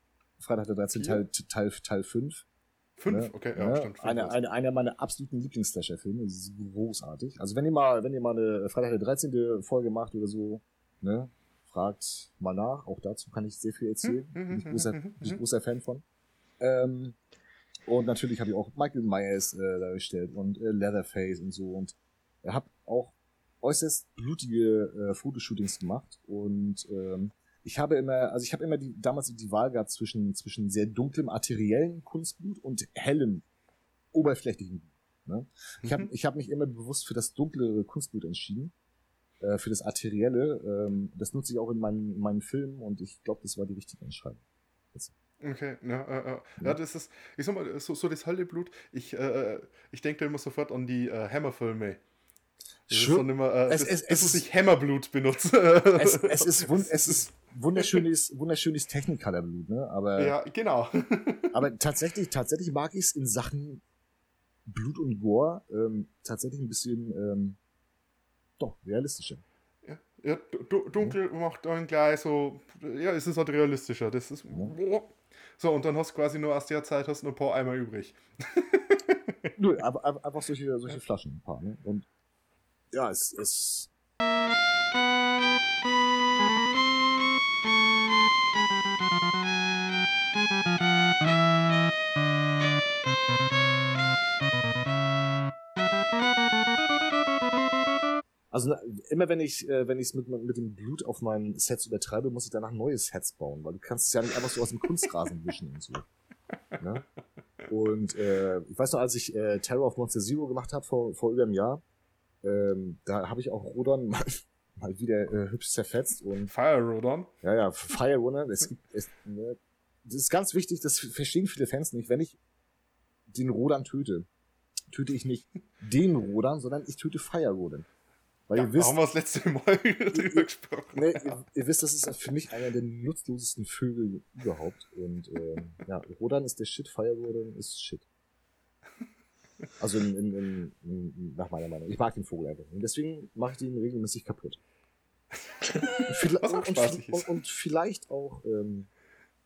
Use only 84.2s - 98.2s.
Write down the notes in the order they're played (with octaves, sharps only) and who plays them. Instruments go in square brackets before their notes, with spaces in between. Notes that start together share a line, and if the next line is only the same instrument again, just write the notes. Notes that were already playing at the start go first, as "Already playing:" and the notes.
Already playing: [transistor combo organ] A#3 [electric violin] E5
[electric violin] F5
[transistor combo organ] B3 [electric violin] F#5
[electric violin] G5
[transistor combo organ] B3 [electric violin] B5
[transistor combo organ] G#3
A3
A#3
B3
[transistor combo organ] C4 [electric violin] C6
[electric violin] C#6
[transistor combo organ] A3 [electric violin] C#6
[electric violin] C6
[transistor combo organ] G#3 [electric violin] B5
[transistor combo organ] G3
G3
[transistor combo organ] F#3 [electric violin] C6
[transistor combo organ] F3
F3
F#3
[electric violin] G#5
G5
[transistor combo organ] G#3 [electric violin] G#5
[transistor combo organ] G3
F3
[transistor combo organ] F3 [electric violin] F#5
[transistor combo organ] D#3
[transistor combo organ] E3 [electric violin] E5
[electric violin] D#5
[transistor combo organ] D3
[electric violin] D5
[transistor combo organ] C3 [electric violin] C5
[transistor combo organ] B2
C3
[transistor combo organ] C3 [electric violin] C#5
[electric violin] F5
[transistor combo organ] C#3 [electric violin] D#5
[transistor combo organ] B2
A#2
B2
[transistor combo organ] C#3 [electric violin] E5
[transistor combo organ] F#3 [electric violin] E5
[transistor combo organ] G3
A#3
[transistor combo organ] B3 [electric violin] F#5
[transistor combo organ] A#3
A3
A#3
D#4
D4
D#4
[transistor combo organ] D4 [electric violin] E5
[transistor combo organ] C#4
B3
B3
C4
C4
C#4
D4